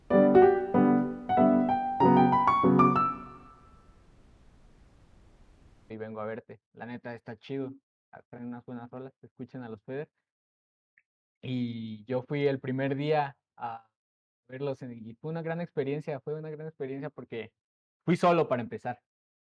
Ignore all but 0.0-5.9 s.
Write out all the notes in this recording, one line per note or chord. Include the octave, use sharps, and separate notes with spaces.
D3 G3 B3 D5
F#4
G4
D3 G3 B3
F#5
D3 G3 B3 E5
G5
C#3 F#3 B3 A#5
G5
B5
C#6
C#3 F#3 B3
D6
E6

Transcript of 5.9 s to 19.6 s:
y vengo a verte. La neta está chido. Traen unas buenas rolas, escuchen a los Feder. Y yo fui el primer día a verlos y fue una gran experiencia, fue una gran experiencia porque fui solo para empezar.